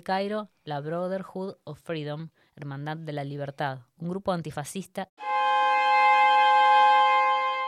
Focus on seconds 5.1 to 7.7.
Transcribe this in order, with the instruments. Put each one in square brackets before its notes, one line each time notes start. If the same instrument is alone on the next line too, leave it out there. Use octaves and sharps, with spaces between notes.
[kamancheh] C5 G#5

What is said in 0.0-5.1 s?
Cairo la Brotherhood of Freedom, Hermandad de la Libertad, un grupo antifascista